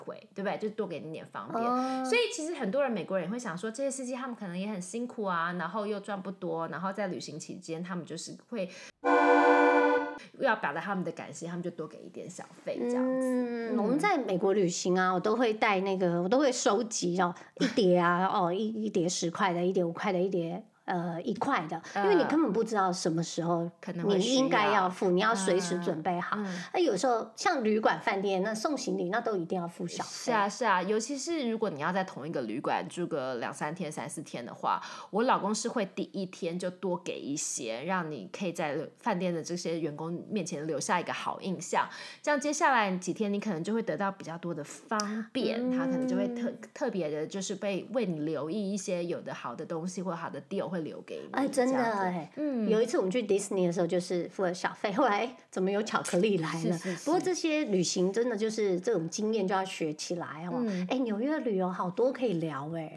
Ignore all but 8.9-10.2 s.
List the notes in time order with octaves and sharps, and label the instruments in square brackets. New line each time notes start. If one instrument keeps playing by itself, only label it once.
[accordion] D4 B4 [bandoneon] F4 G5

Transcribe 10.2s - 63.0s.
要表达他们的感谢，他们就多给一点小费这样子。我们在美国旅行啊，我都会带那个，我都会收集哦一叠啊，哦一一叠十块的，一叠五块的，一叠。呃，一块的，因为你根本不知道什么时候可能你应该要付，你要随时准备好。那有时候像旅馆、饭店那送行李，那都一定要付小费。是啊，是啊，尤其是如果你要在同一个旅馆住个两三天、三四天的话，我老公是会第一天就多给一些，让你可以在饭店的这些员工面前留下一个好印象。这样接下来几天你可能就会得到比较多的方便，他可能就会特特别的，就是被为你留意一些有的好的东西或好的 deal。会留给你哎，真的哎，嗯，有一次我们去迪士尼的时候，就是付了小费，后来怎么有巧克力来了？不过这些旅行真的就是这种经验就要学起来哦。哎，纽约旅游好多可以聊哎。